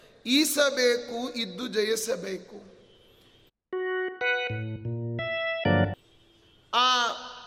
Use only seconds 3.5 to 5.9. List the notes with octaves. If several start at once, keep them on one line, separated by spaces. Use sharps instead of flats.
F#4
B4 F#5
A2
A#2
E5
G2 D3 F3 F#3 A#3 D5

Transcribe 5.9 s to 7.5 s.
ಆ